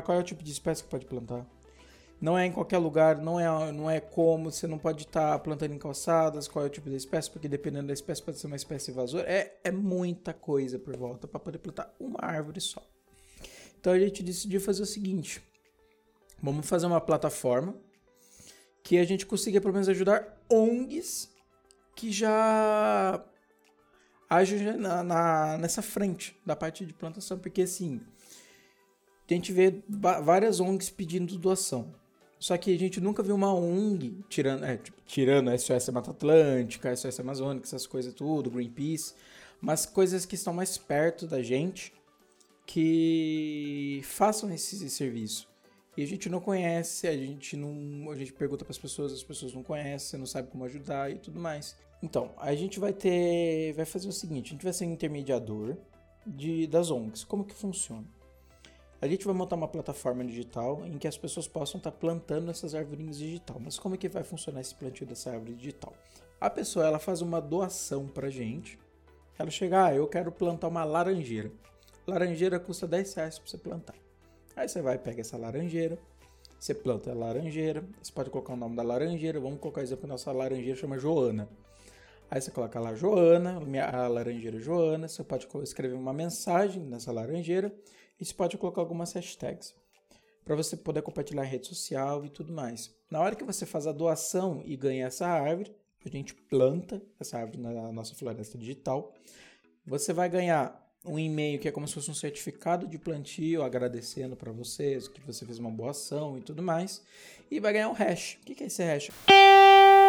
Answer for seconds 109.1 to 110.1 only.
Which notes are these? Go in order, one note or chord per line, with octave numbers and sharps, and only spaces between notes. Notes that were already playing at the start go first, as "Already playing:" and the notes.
G4